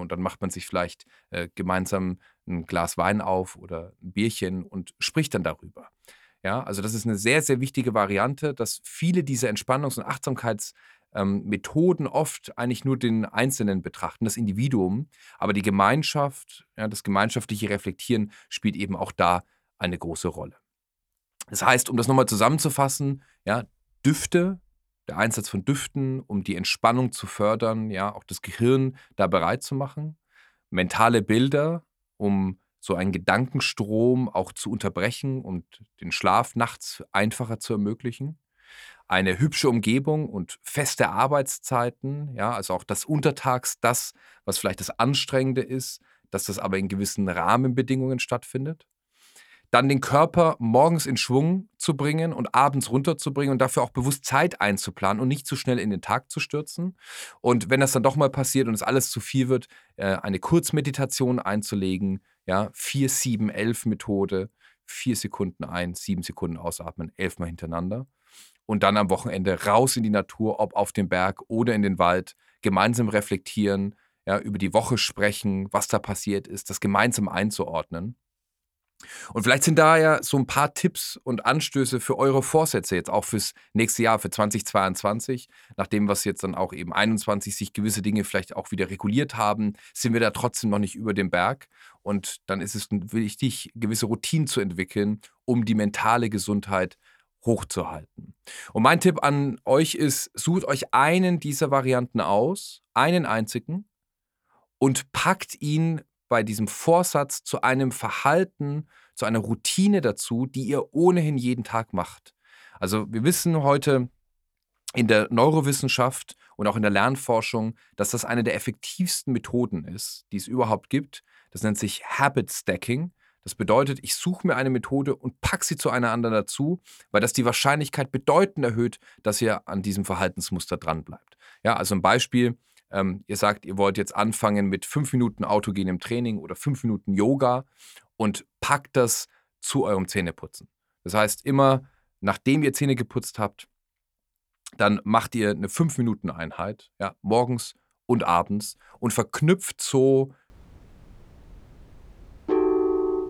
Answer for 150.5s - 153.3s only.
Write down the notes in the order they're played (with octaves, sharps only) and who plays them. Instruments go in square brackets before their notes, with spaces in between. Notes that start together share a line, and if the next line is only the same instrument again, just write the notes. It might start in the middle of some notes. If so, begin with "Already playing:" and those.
[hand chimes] D#4 F#4 G4 A4